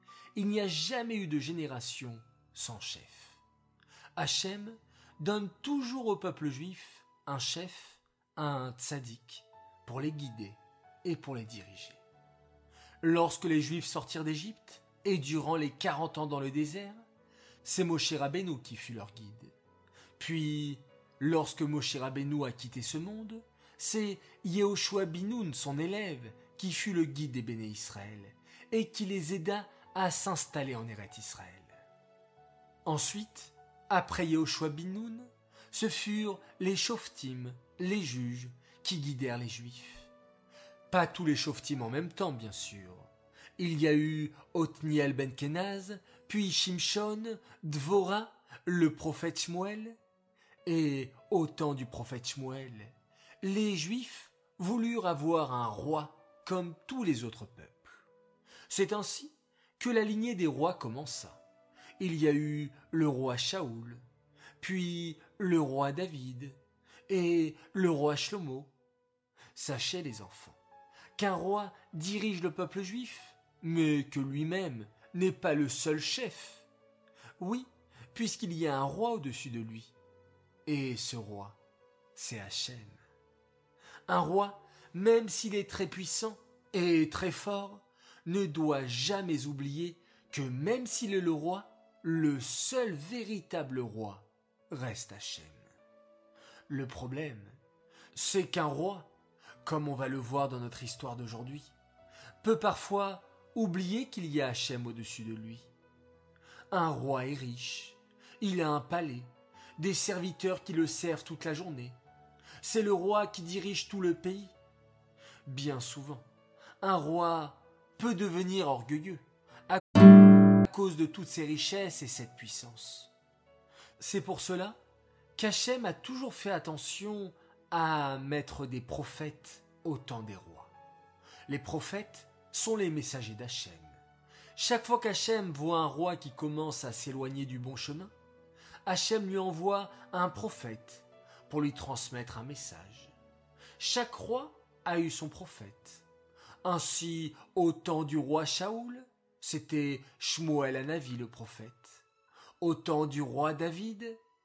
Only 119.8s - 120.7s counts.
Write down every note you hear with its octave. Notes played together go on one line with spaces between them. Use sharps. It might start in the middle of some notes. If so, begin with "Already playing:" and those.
A2 G3 D4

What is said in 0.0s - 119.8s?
il n'y a jamais eu de génération sans chef. Hachem donne toujours au peuple juif un chef, un tzaddik, pour les guider et pour les diriger. Lorsque les juifs sortirent d'Égypte, et durant les quarante ans dans le désert, c'est Moshe Rabbeinu qui fut leur guide. Puis, lorsque Moshe Rabbeinu a quitté ce monde, c'est Yehoshua Binoun, son élève, qui fut le guide des béné Israël et qui les aida à s'installer en Eretz Israël. Ensuite, après Yehoshua Binoun, ce furent les Shoftim, les juges, qui guidèrent les Juifs. Pas tous les Shoftim en même temps, bien sûr. Il y a eu Othniel ben Kenaz, puis Shimshon, Dvora, le prophète Shmuel, et au temps du prophète Shmuel, les Juifs voulurent avoir un roi comme tous les autres peuples. C'est ainsi que la lignée des rois commença. Il y a eu le roi Shaoul, puis le roi David, et le roi Shlomo. Sachez les enfants, qu'un roi dirige le peuple juif, mais que lui-même n'est pas le seul chef. Oui, puisqu'il y a un roi au-dessus de lui. Et ce roi, c'est Hachem. Un roi, même s'il est très puissant et très fort, ne doit jamais oublier que même s'il est le roi, le seul véritable roi reste Hachem. Le problème, c'est qu'un roi, comme on va le voir dans notre histoire d'aujourd'hui, peut parfois oublier qu'il y a Hachem au-dessus de lui. Un roi est riche, il a un palais, des serviteurs qui le servent toute la journée. C'est le roi qui dirige tout le pays. Bien souvent, un roi peut devenir orgueilleux à